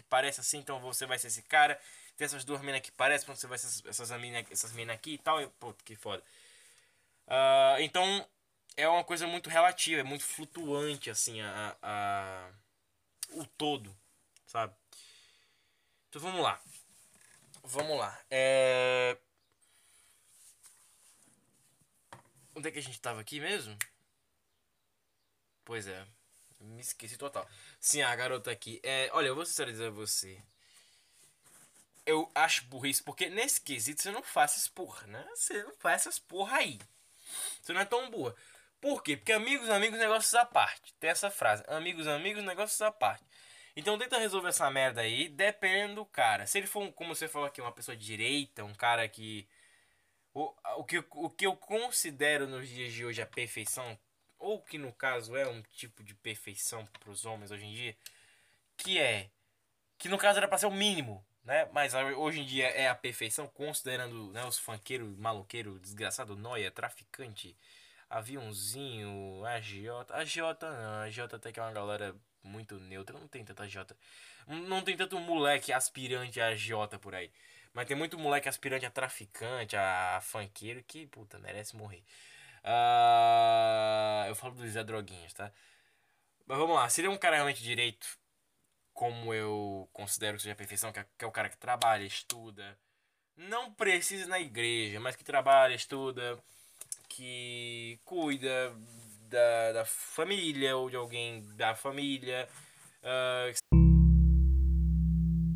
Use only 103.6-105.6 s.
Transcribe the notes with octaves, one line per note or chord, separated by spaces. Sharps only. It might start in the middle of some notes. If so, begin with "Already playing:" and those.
C2 E3